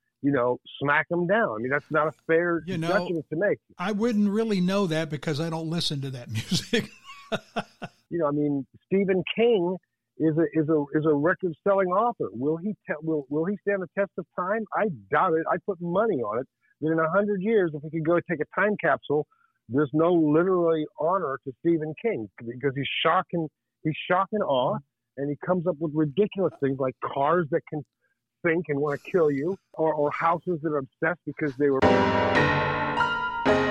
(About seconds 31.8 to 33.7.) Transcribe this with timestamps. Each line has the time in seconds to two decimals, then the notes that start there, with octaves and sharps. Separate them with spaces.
31.82 F2 G#2 G3 B3 C4
32.35 F#1 D3 B4 A5 A#6
32.97 A#5 B5 F6
33.46 F#1 C4 G#4 D#5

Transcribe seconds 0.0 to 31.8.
you know smack them down. I mean, that's not a fair you know, judgment to make. I wouldn't really know that because I don't listen to that music. you know, I mean, Stephen King is a is a is a record selling author. Will he te- will will he stand the test of time? I doubt it. I put money on it that in a hundred years, if we could go take a time capsule, there's no literary honor to Stephen King because he's shocking he's shocking awe, and he comes up with ridiculous things like cars that can think and want to kill you, or, or houses that are obsessed because they were